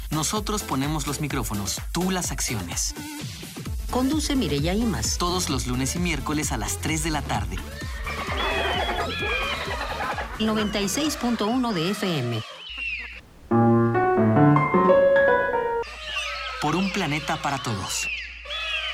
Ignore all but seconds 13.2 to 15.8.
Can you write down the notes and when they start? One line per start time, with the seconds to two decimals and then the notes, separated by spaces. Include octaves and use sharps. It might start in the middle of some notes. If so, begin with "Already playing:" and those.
13.51 A#2
13.94 F#4
14.17 A2
14.36 D3
14.56 C6
14.74 F#3
14.89 C#5
15.16 G#6
15.28 B4
15.53 A#4